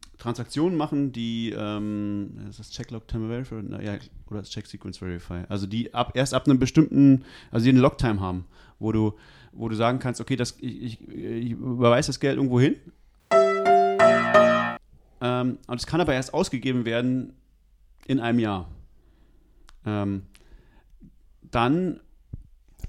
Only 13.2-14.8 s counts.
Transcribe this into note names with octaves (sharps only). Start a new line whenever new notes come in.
G3 E5
G3 F5
A#1 E5
A#1 D#5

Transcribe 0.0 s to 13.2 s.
Transaktionen machen, die ähm, ist das Checklog Time Verify ja, oder das Check Sequence Verify. Also die ab erst ab einem bestimmten, also die eine Logtime haben, wo du, wo du sagen kannst, okay, das, ich, ich, ich überweise das Geld irgendwo hin